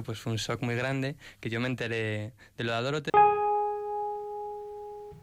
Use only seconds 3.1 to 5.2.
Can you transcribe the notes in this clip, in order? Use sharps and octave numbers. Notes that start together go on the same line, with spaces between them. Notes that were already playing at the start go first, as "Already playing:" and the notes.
G#4 G#5